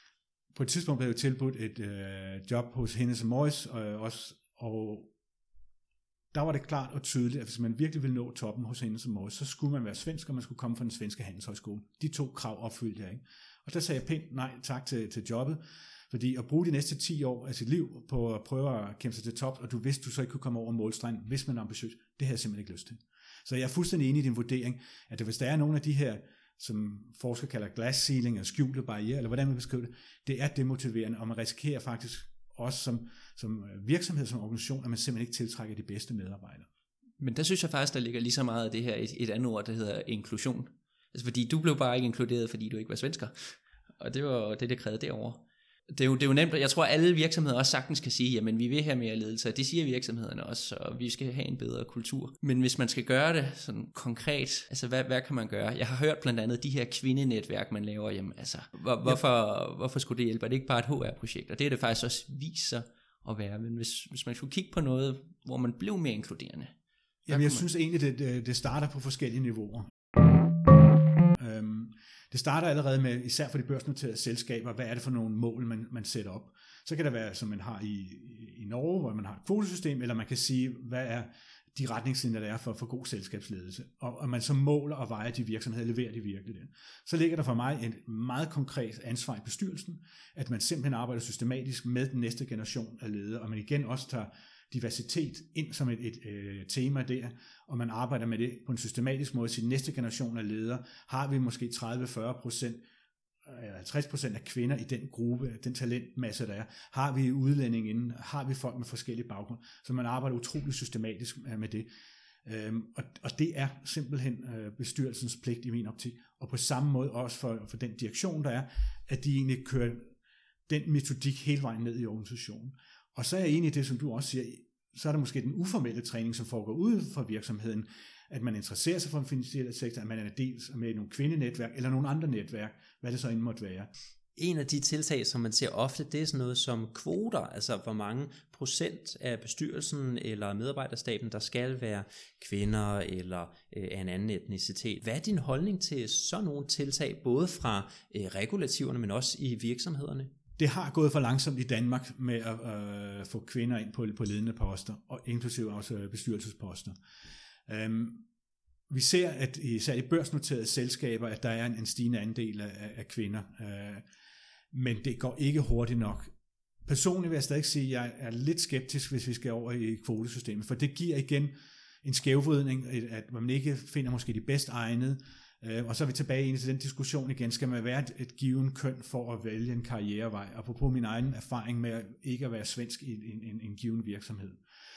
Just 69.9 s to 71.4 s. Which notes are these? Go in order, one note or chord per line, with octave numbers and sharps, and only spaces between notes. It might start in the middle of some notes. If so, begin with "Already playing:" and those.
F2 C3 D#3 E3 G#3
F2 C3 D#3 E3 G#3
F3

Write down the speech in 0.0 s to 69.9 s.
på et tidspunkt blev jeg tilbudt et øh, job hos Hennes Morris, og, øh, også, og der var det klart og tydeligt, at hvis man virkelig ville nå toppen hos hende som Morris, så skulle man være svensk, og man skulle komme fra den svenske handelshøjskole. De to krav opfyldte jeg ikke. Og der sagde jeg pænt nej tak til, til jobbet, fordi at bruge de næste 10 år af sit liv på at prøve at kæmpe sig til top, og du vidste, du så ikke kunne komme over målstregen, hvis man er ambitiøs, det havde jeg simpelthen ikke lyst til. Så jeg er fuldstændig enig i din vurdering, at hvis der er nogle af de her som forskere kalder glass ceiling, eller skjulte barriere, eller hvordan man beskriver det, det er demotiverende, og man risikerer faktisk også som, som øh, virksomhed, som organisation, at man simpelthen ikke tiltrækker de bedste medarbejdere. Men der synes jeg faktisk, der ligger lige så meget af det her, et, et andet ord, der hedder inklusion. Altså fordi du blev bare ikke inkluderet, fordi du ikke var svensker. Og det var det, det krævede derovre. Det er, jo, det er jo nemt, jeg tror alle virksomheder også sagtens kan sige, jamen vi vil have mere ledelse, det siger virksomhederne også, og vi skal have en bedre kultur. Men hvis man skal gøre det sådan konkret, altså hvad, hvad kan man gøre? Jeg har hørt blandt andet de her kvindenetværk, man laver, jamen altså, hvor, hvorfor, hvorfor skulle det hjælpe? Er det ikke bare et HR-projekt? Og det er det faktisk også sig at være, men hvis, hvis man skulle kigge på noget, hvor man blev mere inkluderende, Jamen, jeg synes egentlig, det, det starter på forskellige niveauer.